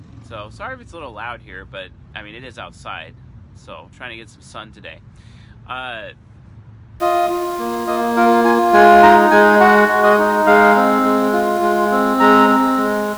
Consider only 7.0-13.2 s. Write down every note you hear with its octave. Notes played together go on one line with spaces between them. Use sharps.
F4 D#5
F4
A#3
A#3 D#5
F4 A#4
F4 G#5
G#3 G#5
D#4 A#5
G#3 G#5
F#4 F#5
G#3
D#5
D#4
G#3 F5
C4
G#3
F4
G#3
C4
G#3 A#5
C4
G#3